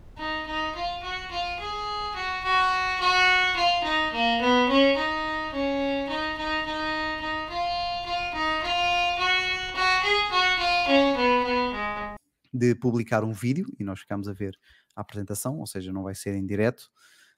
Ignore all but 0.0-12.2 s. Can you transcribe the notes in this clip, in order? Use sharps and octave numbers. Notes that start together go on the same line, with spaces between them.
D#4
D#4
F4
F#4
F4
G#4
F#4
F#4
F#4
F4
D#4
A#3
B3
C#4
D#4
C#4
D#4
D#4
D#4
D#4
F4
F4
D#4
F4
F#4
F#4
G#4
F#4
F4
C#4
B3
B3
G#3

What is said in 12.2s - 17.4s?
de publicar um vídeo e nós ficamos a ver a apresentação, ou seja, não vai ser em direto,